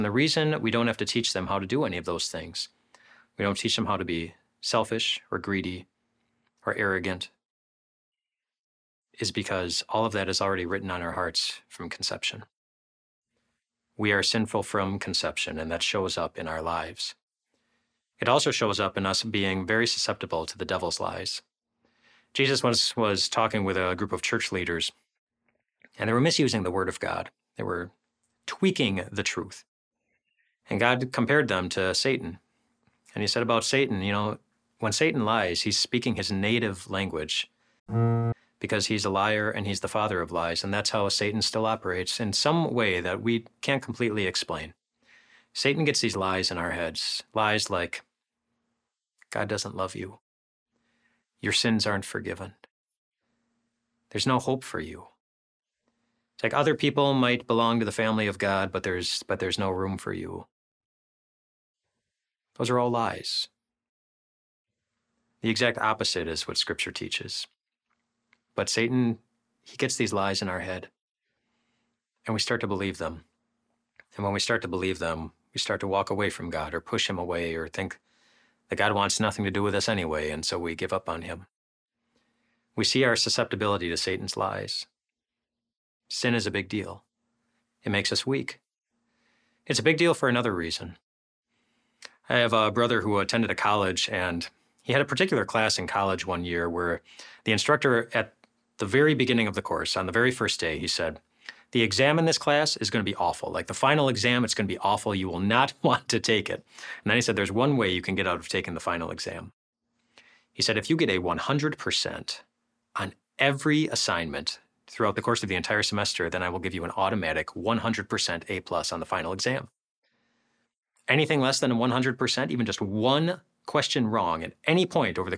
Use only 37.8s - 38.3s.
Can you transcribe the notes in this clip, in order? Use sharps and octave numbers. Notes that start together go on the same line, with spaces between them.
A#2